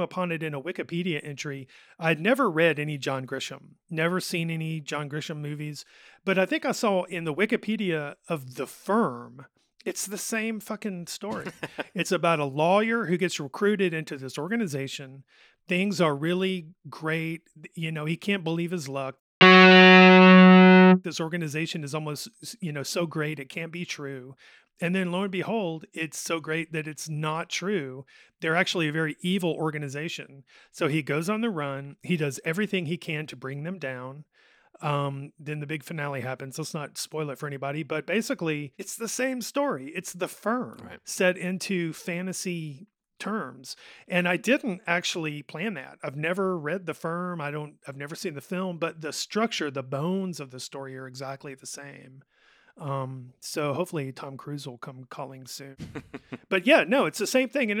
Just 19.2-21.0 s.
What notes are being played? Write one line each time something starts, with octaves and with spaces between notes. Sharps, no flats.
F#3 F#4